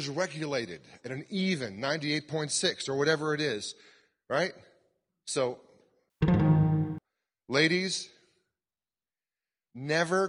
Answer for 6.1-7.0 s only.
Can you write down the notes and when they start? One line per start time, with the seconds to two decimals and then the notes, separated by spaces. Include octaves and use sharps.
6.22 D#3
6.28 F3
6.34 G#2
6.39 D#3